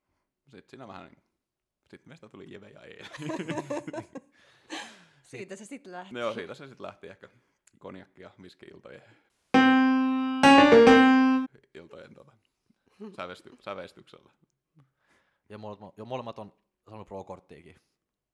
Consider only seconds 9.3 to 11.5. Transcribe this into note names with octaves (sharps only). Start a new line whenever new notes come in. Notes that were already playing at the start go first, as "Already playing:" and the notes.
C4
C#4
D4
A#3
C4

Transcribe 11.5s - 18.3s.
iltojen, tota, sävesty, säveistyksellä. Ja molemmat, ja molemmat on saanut pro-korttiikin.